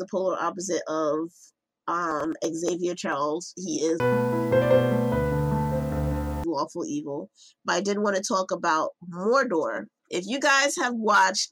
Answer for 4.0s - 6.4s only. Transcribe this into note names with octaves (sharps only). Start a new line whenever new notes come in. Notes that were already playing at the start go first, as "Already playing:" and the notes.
Already playing: B2 B4
A3
E4
B2 C5
D5
B2 C5
A3
D2 B4
D3
A3
C4
D2
D3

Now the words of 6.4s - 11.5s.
lawful evil. But I did want to talk about Mordo. If you guys have watched